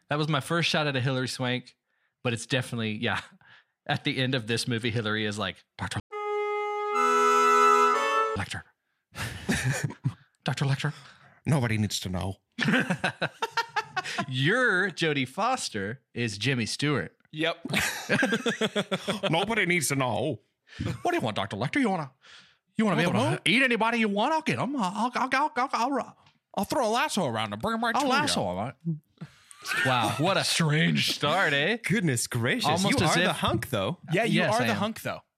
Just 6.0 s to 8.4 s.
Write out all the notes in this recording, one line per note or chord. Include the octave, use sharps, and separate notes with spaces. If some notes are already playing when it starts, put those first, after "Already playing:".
G#4
B3 D#6 E6
D4 A4 C#5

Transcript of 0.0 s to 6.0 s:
That was my first shot at a Hilary Swank, but it's definitely, yeah. At the end of this movie, Hilary is like, Dr.